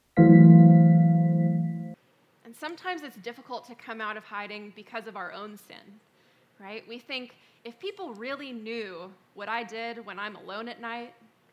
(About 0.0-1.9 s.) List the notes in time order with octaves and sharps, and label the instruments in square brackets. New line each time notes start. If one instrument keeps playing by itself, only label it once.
[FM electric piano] E3 F#3 A3 C5 F5 B6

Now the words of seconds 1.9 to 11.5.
And sometimes it's difficult to come out of hiding because of our own sin, right? We think if people really knew what I did when I'm alone at night,